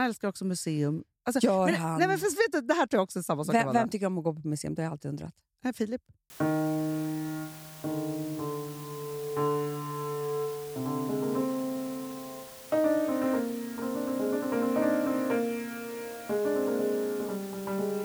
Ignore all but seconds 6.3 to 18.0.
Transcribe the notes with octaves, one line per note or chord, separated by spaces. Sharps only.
D#3
D#3
D3
D3
D3
C3
D3
G#3
A#3
C4
D#4
D4
C4
C4
A#3
A#3
C4
D4
C4
G#3
D4
C4
A#3
C4
D#4
D4
C4
A#3
G#3
D4
C4
A#3
G#3
G#3
G3
G3
G3
G#3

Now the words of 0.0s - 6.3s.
Han älskar också museum. Alltså, Gör men, han? Nej, men fast vet du, det här tror jag också är samma sak. Vem, vem tycker om att gå på museum? Det har jag alltid undrat. Nej, Filip.